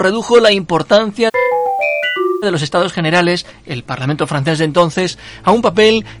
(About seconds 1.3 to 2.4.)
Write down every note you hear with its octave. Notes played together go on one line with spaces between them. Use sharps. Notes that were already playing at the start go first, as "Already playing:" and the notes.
B4 C5 B5 A6 C7
B4 G#5
G5
D5 E5 D7 D#7
F#6 B6 F7 F#7
F4 F#4 D6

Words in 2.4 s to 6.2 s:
de los Estados Generales, el Parlamento francés de entonces, a un papel